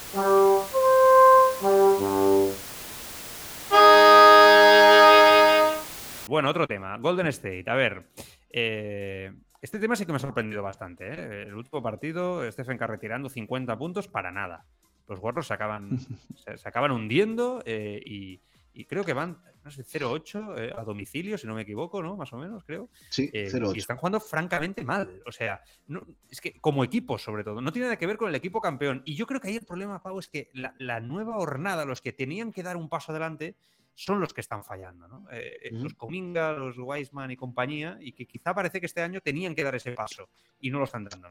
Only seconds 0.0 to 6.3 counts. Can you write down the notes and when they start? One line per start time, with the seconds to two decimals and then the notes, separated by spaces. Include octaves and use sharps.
0.16 G3
0.74 C5
1.62 G3
1.99 G2
3.73 D#4 G#4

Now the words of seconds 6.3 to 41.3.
Bueno, otro tema. Golden State. A ver, eh, este tema sí que me ha sorprendido bastante. ¿eh? El último partido, Stephen Curry tirando 50 puntos para nada. Los Warriors se acaban, se, se acaban hundiendo eh, y, y creo que van, no sé, 0-8 eh, a domicilio, si no me equivoco, ¿no? Más o menos, creo. Sí, Eh, 0-8. y están jugando francamente mal. O sea, no- es que como equipo, sobre todo, no tiene nada que ver con el equipo campeón. Y yo creo que ahí el problema, Pau, es que la, la nueva hornada, los que tenían que dar un paso adelante, son los que están fallando. ¿no? Eh. Los Cominga, los Wiseman y compañía, y que quizá parece que este año tenían que dar ese paso y no lo están dando.